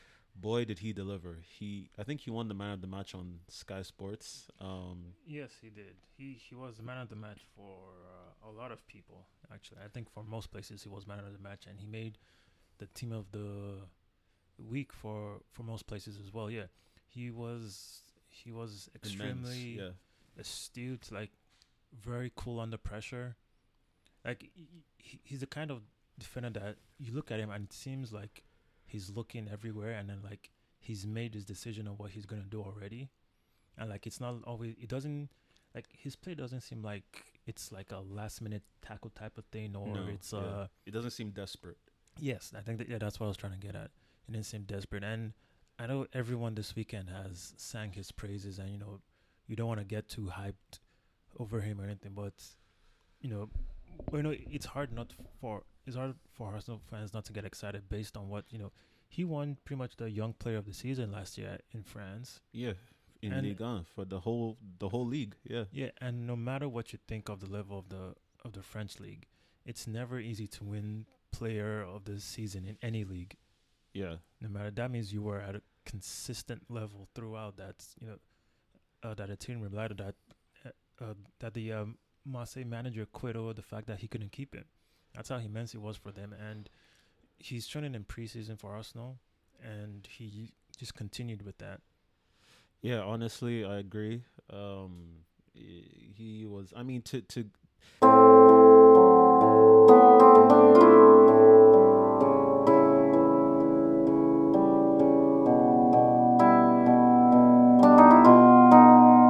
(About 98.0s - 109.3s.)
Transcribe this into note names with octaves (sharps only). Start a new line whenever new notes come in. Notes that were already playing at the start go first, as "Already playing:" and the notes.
A2 C4
A2
F#3
A2
A2 B3
C4
A2
D4
F4
A3 E4
A2
G3
C#3
C#3 E4
E3
E3
C#3
G3
C#3
B2
B2
G3 E4
B2
B2
G3 D4
D#4
E4
B2 F4
B2 D#4